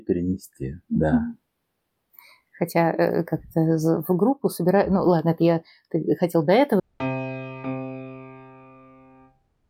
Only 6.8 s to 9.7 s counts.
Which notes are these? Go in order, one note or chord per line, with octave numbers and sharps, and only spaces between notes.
C3
C3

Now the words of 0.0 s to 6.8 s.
перенести, да. Хотя э, как-то в группу собираю... Ну, ладно, это я ты хотел до этого